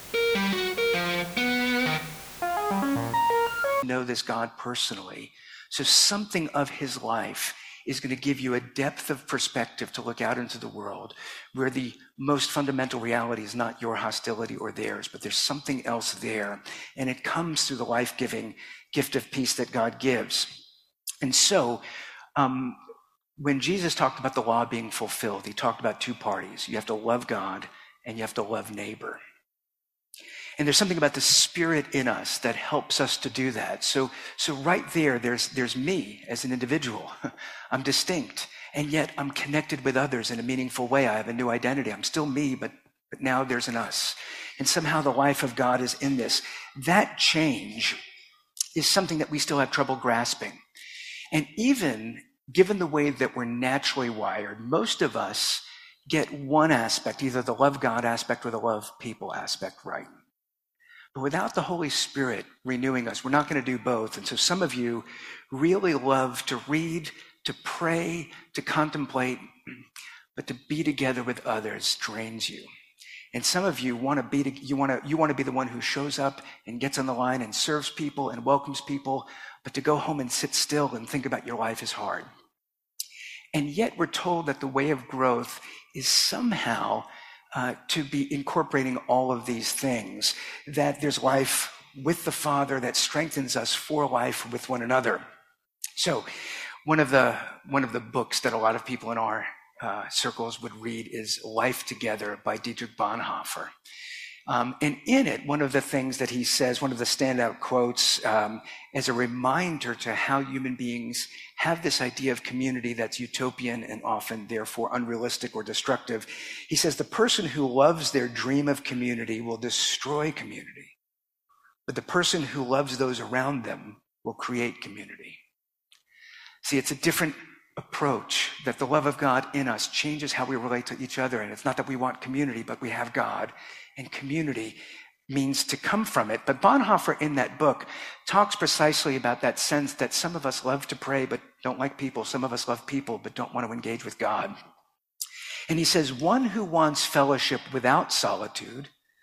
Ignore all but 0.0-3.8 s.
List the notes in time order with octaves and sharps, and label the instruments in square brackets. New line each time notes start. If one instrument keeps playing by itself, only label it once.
[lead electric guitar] A#4
G3
F#4
A#4
F3
B3
D#3
[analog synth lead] F4
G#4
G3
C#4
A#2
A#5
A#4
F6
C#5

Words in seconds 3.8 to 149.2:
know this God personally. So something of his life is going to give you a depth of perspective to look out into the world where the most fundamental reality is not your hostility or theirs, but there's something else there. And it comes through the life giving gift of peace that God gives. And so, um, when Jesus talked about the law being fulfilled, he talked about two parties. You have to love God and you have to love neighbor. And there's something about the spirit in us that helps us to do that. So, so right there, there's, there's me as an individual. I'm distinct. And yet I'm connected with others in a meaningful way. I have a new identity. I'm still me, but, but now there's an us. And somehow the life of God is in this. That change is something that we still have trouble grasping. And even given the way that we're naturally wired, most of us get one aspect, either the love God aspect or the love people aspect right. But without the Holy Spirit renewing us, we're not going to do both. And so some of you really love to read, to pray, to contemplate, but to be together with others drains you. And some of you want to be you want to you want to be the one who shows up and gets on the line and serves people and welcomes people, but to go home and sit still and think about your life is hard. And yet we're told that the way of growth is somehow uh, to be incorporating all of these things, that there's life with the Father that strengthens us for life with one another. So, one of the one of the books that a lot of people in our uh, circles would read is Life Together by Dietrich Bonhoeffer. Um, and in it, one of the things that he says, one of the standout quotes, um, as a reminder to how human beings have this idea of community that's utopian and often therefore unrealistic or destructive. He says, the person who loves their dream of community will destroy community, but the person who loves those around them will create community. See, it's a different approach that the love of God in us changes how we relate to each other. And it's not that we want community, but we have God and community means to come from it. But Bonhoeffer in that book talks precisely about that sense that some of us love to pray but don't like people. Some of us love people but don't want to engage with God. And he says, one who wants fellowship without solitude